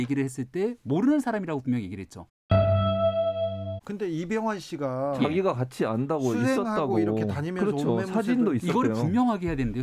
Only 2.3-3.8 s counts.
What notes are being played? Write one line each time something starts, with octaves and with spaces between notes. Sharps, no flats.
G2 E5